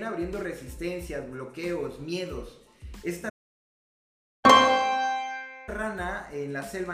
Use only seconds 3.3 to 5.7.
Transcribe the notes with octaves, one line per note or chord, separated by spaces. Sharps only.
C4 G5 C6 C#6